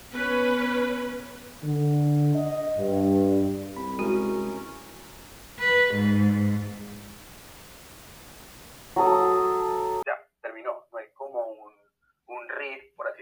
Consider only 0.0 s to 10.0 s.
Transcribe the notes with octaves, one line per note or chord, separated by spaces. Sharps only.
B3 C#4 B4
D3
D#5
G2
C2 B5
G#3 C#4 E4 F#4 A#4
B4
G#2
F#3 A4 D#6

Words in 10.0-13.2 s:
ya, terminó. No hay como un, un read, por así